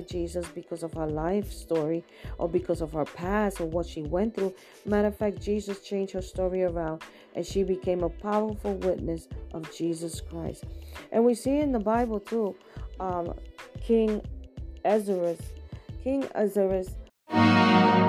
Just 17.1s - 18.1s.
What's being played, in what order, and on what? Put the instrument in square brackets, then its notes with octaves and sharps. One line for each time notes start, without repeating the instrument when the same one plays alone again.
[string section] G#2 F#3 A#3 D#4 F#4